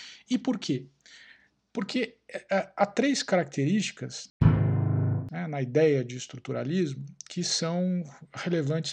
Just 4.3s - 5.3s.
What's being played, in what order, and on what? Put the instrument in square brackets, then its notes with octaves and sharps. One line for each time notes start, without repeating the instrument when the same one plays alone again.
[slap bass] G#2 C3 D#3 G#3